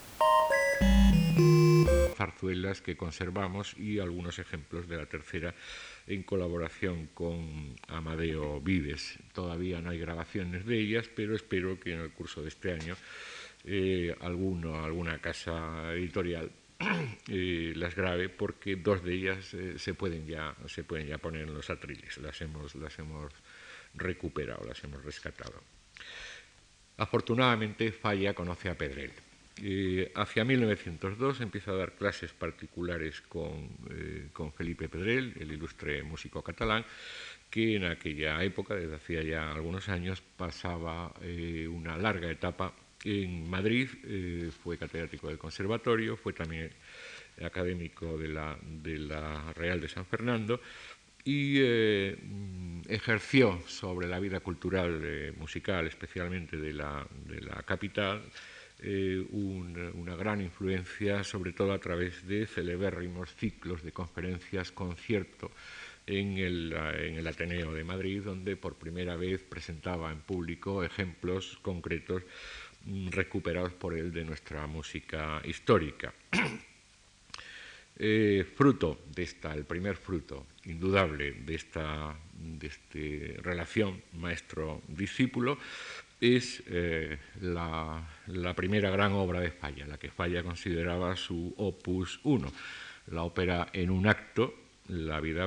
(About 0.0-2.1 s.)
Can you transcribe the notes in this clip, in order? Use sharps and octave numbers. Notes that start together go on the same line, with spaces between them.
D#5 A#5 C6
C#5 G#6 B6
A1 G3
E3
D#3 F4
C#2 C5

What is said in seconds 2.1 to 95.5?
zarzuelas que conservamos y algunos ejemplos de la tercera en colaboración con Amadeo Vives. Todavía no hay grabaciones de ellas, pero espero que en el curso de este año eh, alguno, alguna casa editorial las grave porque dos de ellas eh, se, pueden ya, se pueden ya poner en los atriles, las hemos, las hemos recuperado, las hemos rescatado. Afortunadamente Falla conoce a Pedrel. Eh, hacia 1902 empieza a dar clases particulares con, eh, con, Felipe Pedrel, el ilustre músico catalán, que en aquella época, desde hacía ya algunos años, pasaba una larga etapa en Madrid eh, fue catedrático del conservatorio, fue también académico de la, Real de San Fernando y eh, ejerció sobre la vida cultural eh, musical, especialmente de la, capital, una gran influencia, sobre todo a través de celebérrimos ciclos de conferencias, concierto en el, en el Ateneo de Madrid, donde por primera vez presentaba en público ejemplos concretos recuperados por él de nuestra música histórica. Eh, fruto de esta, el primer fruto indudable de esta de este relación maestro-discípulo es eh, la, la, primera gran obra de Falla, la que Falla consideraba su opus 1, la ópera en un acto, La vida